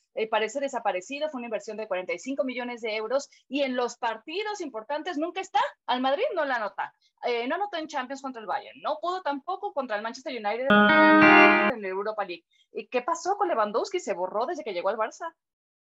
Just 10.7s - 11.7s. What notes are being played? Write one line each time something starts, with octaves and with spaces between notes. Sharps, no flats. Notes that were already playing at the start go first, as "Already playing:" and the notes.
Already playing: G#3
D#4
G#3 F4 G4